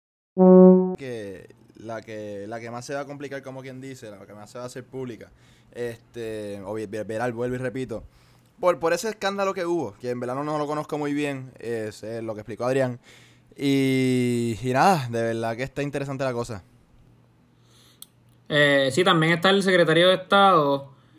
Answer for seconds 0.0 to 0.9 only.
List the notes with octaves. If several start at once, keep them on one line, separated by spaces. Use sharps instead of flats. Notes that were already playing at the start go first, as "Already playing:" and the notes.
F#3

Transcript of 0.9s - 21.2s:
que, la que la que más se va a complicar, como quien dice, la que más se va a hacer pública. Este, o vi- vi- viral, vuelvo y repito. Por, por ese escándalo que hubo, que en verano no lo conozco muy bien, es lo que explicó Adrián. Y, y nada, de verdad que está interesante la cosa. Eh, sí, también está el secretario de Estado,